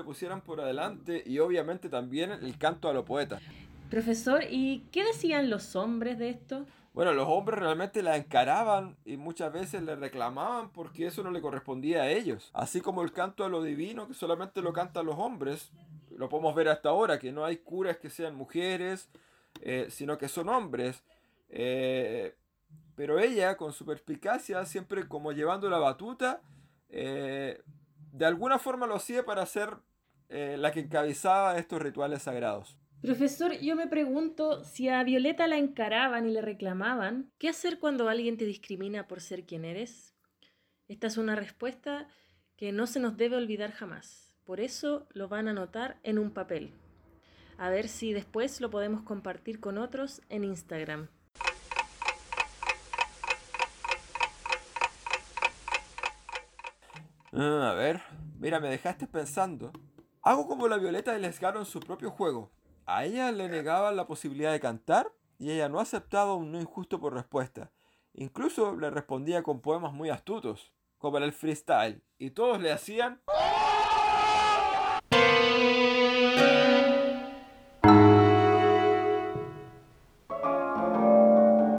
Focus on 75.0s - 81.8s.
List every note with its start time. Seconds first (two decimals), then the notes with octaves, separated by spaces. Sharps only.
75.12 A#3 B3 C5 A5
76.37 C#4 D#5 G5
77.84 G#2 D#4 E4 F#4 G#4 F#5 A5 E6
80.30 C#5 E5
80.43 C#4 F4 D#5 D6
80.75 A2 F3
80.93 A2 D#3 G3
81.37 F#4
81.59 D3